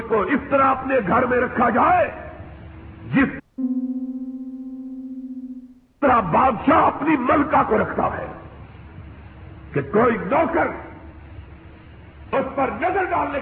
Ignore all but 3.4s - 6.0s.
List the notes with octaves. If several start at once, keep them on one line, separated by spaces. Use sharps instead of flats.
B3 C4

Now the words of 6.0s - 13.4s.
طرح بادشاہ اپنی ملکہ کو رکھتا ہے کہ کوئی نوکر اس پر نظر ڈالنے